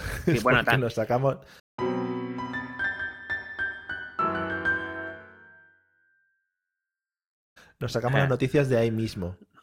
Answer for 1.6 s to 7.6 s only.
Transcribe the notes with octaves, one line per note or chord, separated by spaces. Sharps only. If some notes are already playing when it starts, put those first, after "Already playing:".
B2 F#3 C4 B5
B5
A6
G6
A6
G6
A6
G6
F#6
F#2 E3 A3 E6
F#6
G6
G6